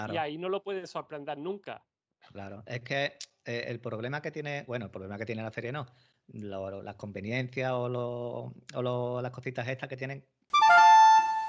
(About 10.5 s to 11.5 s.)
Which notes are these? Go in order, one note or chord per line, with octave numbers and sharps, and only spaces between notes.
D6
A5
F5
A5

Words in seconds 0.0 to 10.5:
y ahí no lo puede sorprender nunca. Claro, es que eh, el problema que tiene, bueno, el problema que tiene la serie no, las conveniencias o, o las cositas estas que tienen,